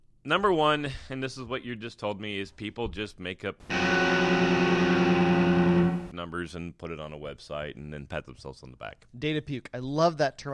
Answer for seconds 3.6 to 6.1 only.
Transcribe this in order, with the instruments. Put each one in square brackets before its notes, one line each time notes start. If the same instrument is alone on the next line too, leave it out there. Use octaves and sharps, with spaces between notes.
[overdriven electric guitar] F2 F#3